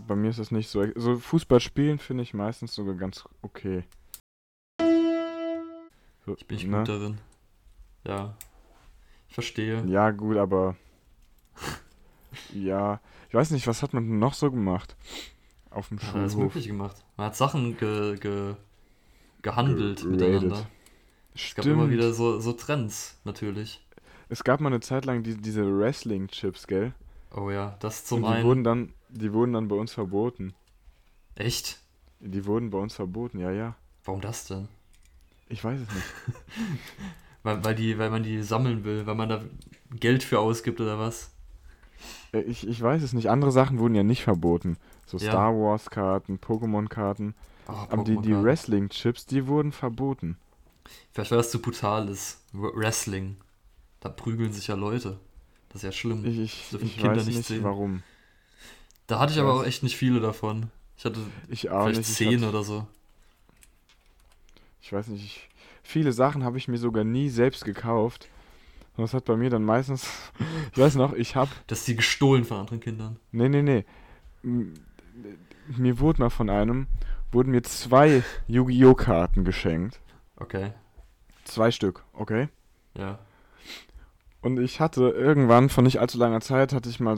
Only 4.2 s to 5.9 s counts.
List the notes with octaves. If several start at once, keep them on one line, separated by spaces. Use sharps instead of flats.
E4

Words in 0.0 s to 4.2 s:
bei mir ist das nicht so. So Fußball spielen finde ich meistens sogar ganz okay.